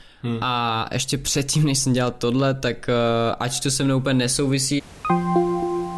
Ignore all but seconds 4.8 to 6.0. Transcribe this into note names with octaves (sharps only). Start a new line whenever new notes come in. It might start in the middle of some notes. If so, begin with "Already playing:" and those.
D#6
F3 G5 C6
F4
F4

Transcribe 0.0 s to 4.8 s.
Hmm. A ještě předtím, než jsem dělal tohle, tak uh, ač to se mnou úplně nesouvisí,